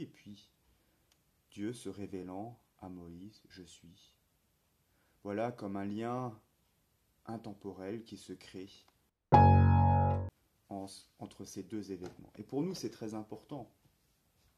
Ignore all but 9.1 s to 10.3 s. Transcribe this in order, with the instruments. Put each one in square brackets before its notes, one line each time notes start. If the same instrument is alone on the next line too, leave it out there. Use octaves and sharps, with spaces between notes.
[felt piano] F#1 G#5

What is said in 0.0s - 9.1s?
et puis Dieu se révélant à Moïse, Je suis. Voilà comme un lien intemporel qui se crée